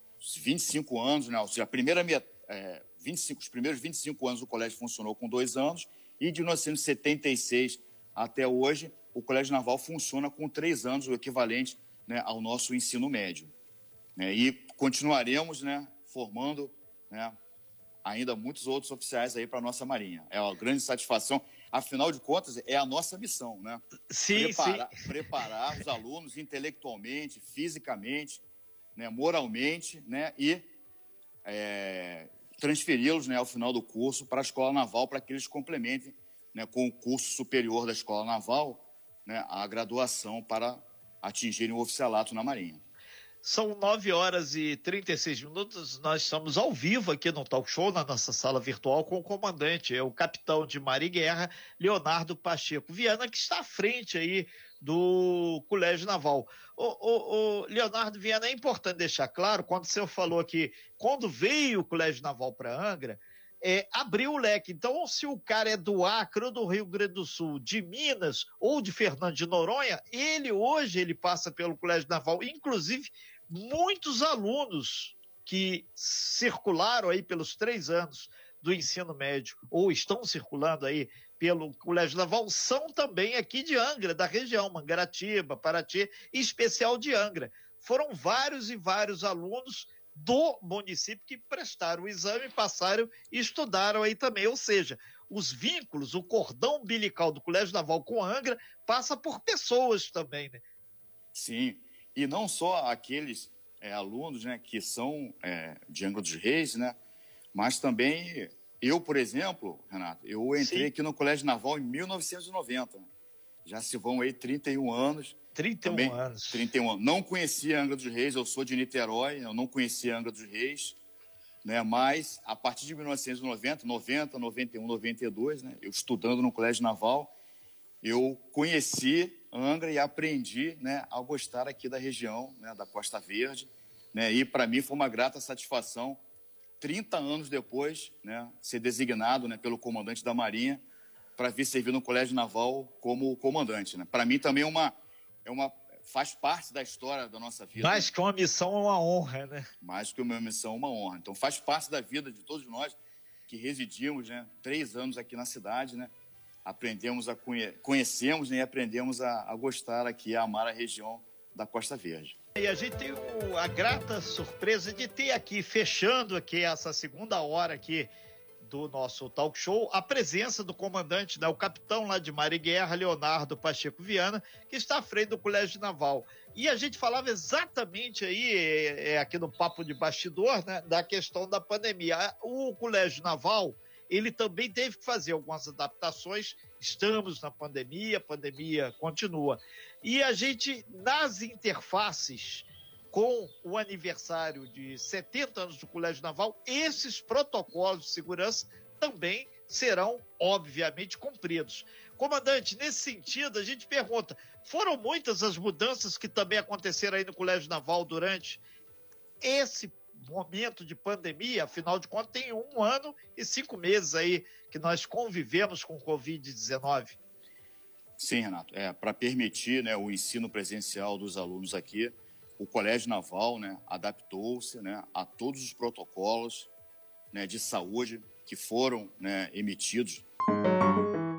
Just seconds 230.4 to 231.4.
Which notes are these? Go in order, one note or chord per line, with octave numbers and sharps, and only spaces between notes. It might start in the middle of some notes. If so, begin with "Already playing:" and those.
Already playing: C6
G#2
F#3
G2 C#6
G#3
E3